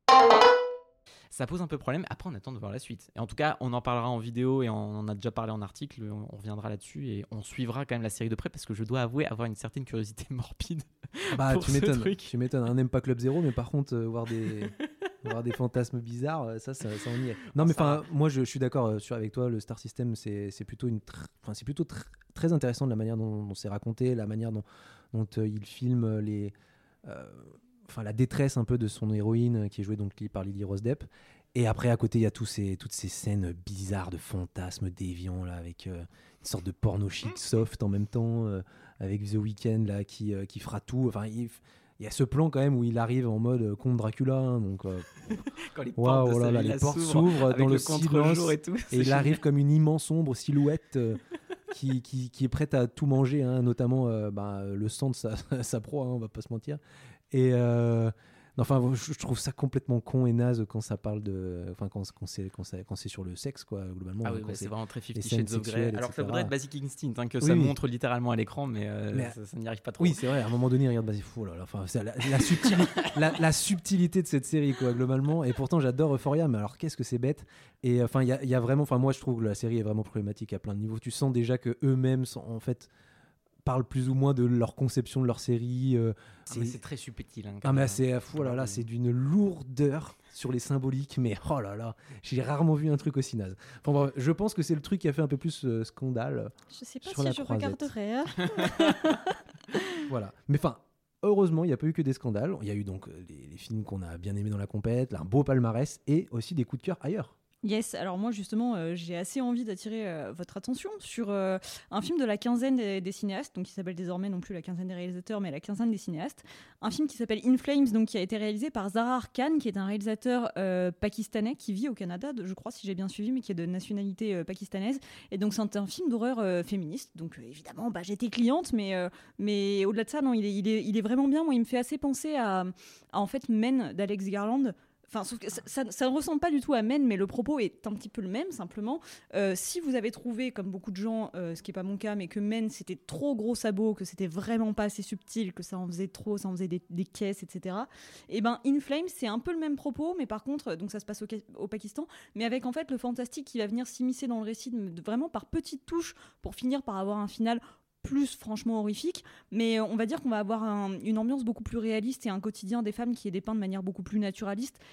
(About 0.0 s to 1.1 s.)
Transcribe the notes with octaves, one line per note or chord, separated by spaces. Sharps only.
C4
A#3
A3
B4